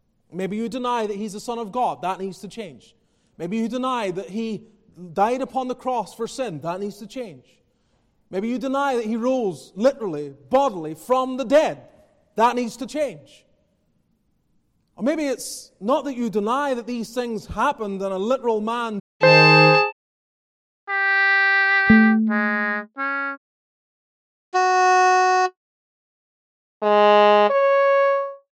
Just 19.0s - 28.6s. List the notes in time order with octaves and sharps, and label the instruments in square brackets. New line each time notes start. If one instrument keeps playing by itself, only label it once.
[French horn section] D#3 [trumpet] G#4 [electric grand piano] C5 [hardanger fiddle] A5
[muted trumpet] G4
[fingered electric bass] A3
[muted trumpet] G#3
C#4
[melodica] F#4
[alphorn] G#3
C#5